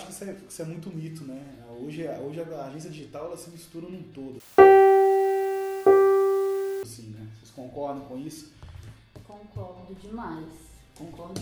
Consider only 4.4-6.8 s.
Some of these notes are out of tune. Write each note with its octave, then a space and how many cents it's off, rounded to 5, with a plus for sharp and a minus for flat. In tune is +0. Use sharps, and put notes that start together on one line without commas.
G4 -20
G4 -10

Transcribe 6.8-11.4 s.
assim, né? Vocês concordam com isso? Concordo demais. Concordo